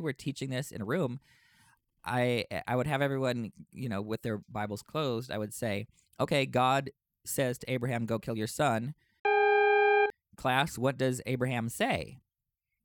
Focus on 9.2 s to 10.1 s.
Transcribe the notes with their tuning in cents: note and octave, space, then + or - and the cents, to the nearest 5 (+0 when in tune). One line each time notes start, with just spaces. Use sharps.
G#4 +0 G5 +30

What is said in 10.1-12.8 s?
Class, what does Abraham say?